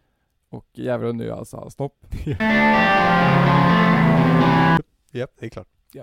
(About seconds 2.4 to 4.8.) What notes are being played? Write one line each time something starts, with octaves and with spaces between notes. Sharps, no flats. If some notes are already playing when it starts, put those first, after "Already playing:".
Already playing: A3
D4
G4
F3
C#3
F3
A3
E2
C3
E3